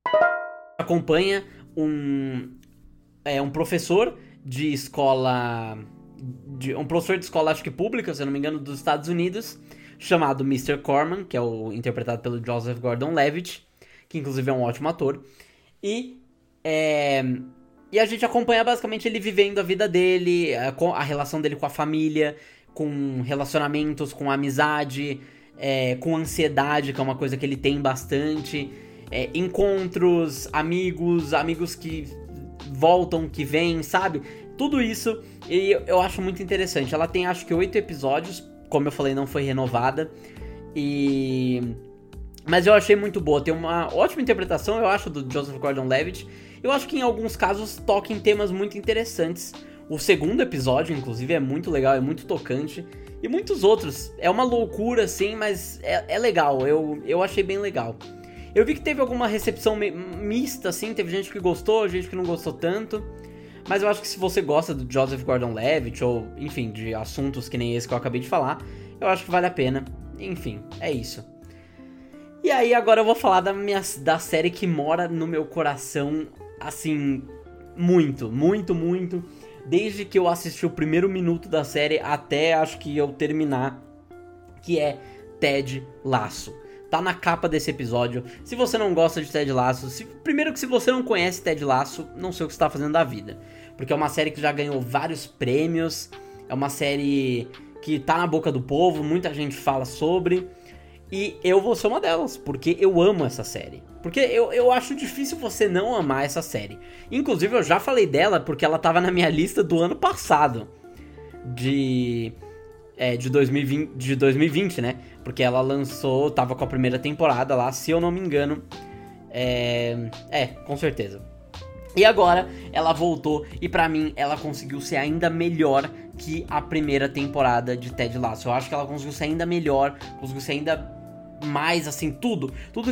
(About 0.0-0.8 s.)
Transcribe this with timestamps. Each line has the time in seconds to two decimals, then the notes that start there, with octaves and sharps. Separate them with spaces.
0.06 B5
0.14 D#5
0.21 F5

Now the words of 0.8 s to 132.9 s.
acompanha um, é, um professor de escola de um professor de escola, acho que pública, se eu não me engano, dos Estados Unidos, chamado Mr. Corman, que é o interpretado pelo Joseph Gordon-Levitt, que inclusive é um ótimo ator. E é, e a gente acompanha basicamente ele vivendo a vida dele, a, a relação dele com a família, com relacionamentos, com amizade, é, com ansiedade, que é uma coisa que ele tem bastante, é, encontros, amigos, amigos que voltam, que vêm, sabe? Tudo isso e eu acho muito interessante. Ela tem acho que oito episódios, como eu falei, não foi renovada. E. Mas eu achei muito boa. Tem uma ótima interpretação, eu acho, do Joseph Gordon-Levitt. Eu acho que em alguns casos toca em temas muito interessantes. O segundo episódio, inclusive, é muito legal, é muito tocante. E muitos outros. É uma loucura, sim, mas é, é legal. Eu, eu achei bem legal. Eu vi que teve alguma recepção mista, assim. Teve gente que gostou, gente que não gostou tanto. Mas eu acho que se você gosta do Joseph Gordon-Levitt ou, enfim, de assuntos que nem esse que eu acabei de falar, eu acho que vale a pena. Enfim, é isso. E aí agora eu vou falar da minha da série que mora no meu coração assim muito, muito, muito, desde que eu assisti o primeiro minuto da série até acho que eu terminar, que é Ted Laço. Tá na capa desse episódio. Se você não gosta de Ted Laço, se, primeiro que se você não conhece Ted Laço, não sei o que você tá fazendo da vida. Porque é uma série que já ganhou vários prêmios, é uma série que tá na boca do povo, muita gente fala sobre. E eu vou ser uma delas, porque eu amo essa série. Porque eu, eu acho difícil você não amar essa série. Inclusive, eu já falei dela porque ela tava na minha lista do ano passado. De. É, de 2020, de 2020, né? Porque ela lançou, tava com a primeira temporada lá, se eu não me engano. É, é com certeza. E agora ela voltou e para mim ela conseguiu ser ainda melhor que a primeira temporada de Ted Lasso. Eu acho que ela conseguiu ser ainda melhor, conseguiu ser ainda mais, assim, tudo. Tudo